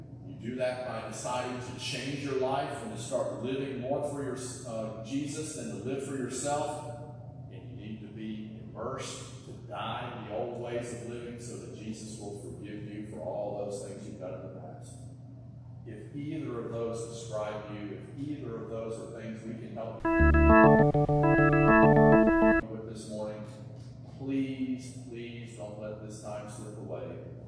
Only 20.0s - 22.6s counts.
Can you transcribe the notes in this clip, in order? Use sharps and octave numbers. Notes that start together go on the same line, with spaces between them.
E4
D2
E4
A3
D3
D3
D3
D3
E4
D3
E4
A3
D3
A3
E4
E4
A3